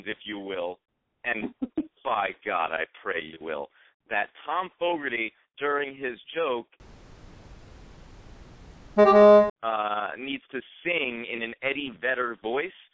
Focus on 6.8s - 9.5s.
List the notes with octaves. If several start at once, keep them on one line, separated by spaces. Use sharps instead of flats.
G#3
G4
G#3